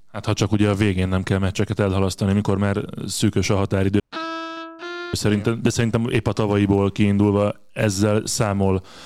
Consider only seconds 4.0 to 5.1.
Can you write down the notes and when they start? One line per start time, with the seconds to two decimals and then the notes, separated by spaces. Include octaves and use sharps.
4.12 E4
4.80 F4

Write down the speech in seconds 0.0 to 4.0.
Hát ha csak ugye a végén nem kell meccseket elhalasztani, mikor már szűkös a határidő